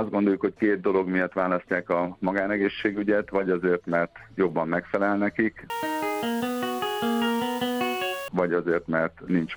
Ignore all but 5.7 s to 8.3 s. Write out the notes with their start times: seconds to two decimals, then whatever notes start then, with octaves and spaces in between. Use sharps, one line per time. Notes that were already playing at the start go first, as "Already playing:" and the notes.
Already playing: A#4
5.83 D#4
6.02 G#4
6.23 A#3
6.42 B3
6.63 F#4
6.82 G#4
7.02 A#3
7.22 A#4
7.42 B3
7.61 B3
7.81 F#4
8.01 C#5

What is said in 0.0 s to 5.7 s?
azt gondoljuk, hogy két dolog miatt választják a magánegészségügyet, vagy azért, mert jobban megfelel nekik,